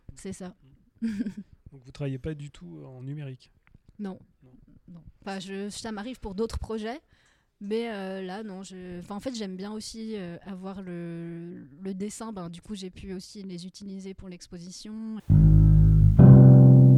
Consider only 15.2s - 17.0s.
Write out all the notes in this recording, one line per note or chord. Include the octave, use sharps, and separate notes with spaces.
G#1
C3 F3 G3 B3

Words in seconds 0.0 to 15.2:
C'est ça. Donc vous travaillez pas du tout en numérique? Non. Non. non. Enfin, je, ça m'arrive pour d'autres projets. Mais euh, là, non. Je... En fait, j'aime bien aussi euh, avoir le, dessin. Ben, du coup, j'ai pu aussi les utiliser pour l'exposition.